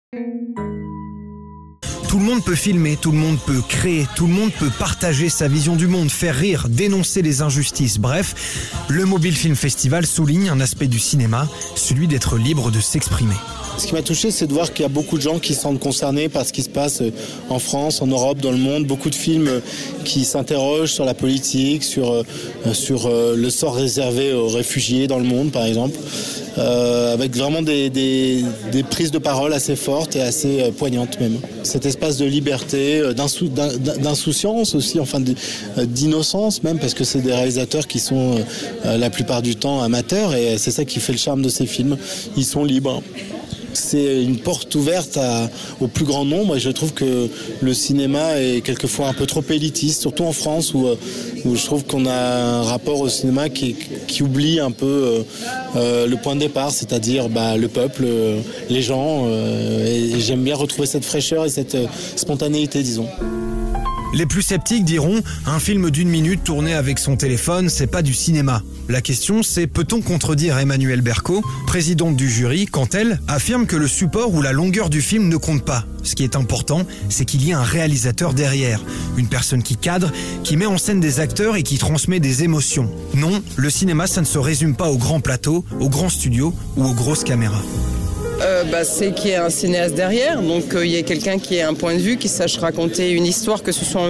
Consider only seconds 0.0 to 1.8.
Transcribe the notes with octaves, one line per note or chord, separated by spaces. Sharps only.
A#3 B3
D#2 D#3 G#3 B5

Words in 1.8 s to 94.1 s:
Tout le monde peut filmer, tout le monde peut créer, tout le monde peut partager sa vision du monde, faire rire, dénoncer les injustices. Bref, le Mobile Film Festival souligne un aspect du cinéma, celui d'être libre de s'exprimer. Ce qui m'a touché, c'est de voir qu'il y a beaucoup de gens qui se sentent concernés par ce qui se passe en France, en Europe, dans le monde. Beaucoup de films qui s'interrogent sur la politique, sur, euh, sur euh, le sort réservé aux réfugiés dans le monde, par exemple. Euh, avec vraiment des, des, prises de parole assez fortes et assez poignantes même. Cet espace de liberté, d'insou- d'in- d'insouciance aussi, enfin d'innocence même, parce que c'est des réalisateurs qui sont la plupart du temps amateurs et c'est ça qui fait le charme de ces films. Ils sont libres. C'est une porte ouverte au plus grand nombre et je trouve que le cinéma est quelquefois un peu trop élitiste, surtout en France où, je trouve qu'on a un rapport au cinéma qui, oublie un peu le point de départ, c'est-à-dire bah, le peuple, les gens. et j'aime bien retrouver cette fraîcheur et cette spontanéité, disons. Les plus sceptiques diront un film d'une minute tourné avec son téléphone, c'est pas du cinéma. La question c'est peut-on contredire Emmanuel Berco, présidente du jury, quand elle affirme que le support ou la longueur du film ne compte pas? Ce qui est important, c'est qu'il y ait un réalisateur derrière, une personne qui cadre, qui met en scène des acteurs et qui transmet des émotions. Non, le cinéma ça ne se résume pas au grand plateau, au grand studio ou aux grosses caméras. Euh, bah, c'est qu'il y ait un cinéaste derrière, donc euh, il y ait quelqu'un qui ait un point de vue, qui sache raconter une histoire, que ce soit en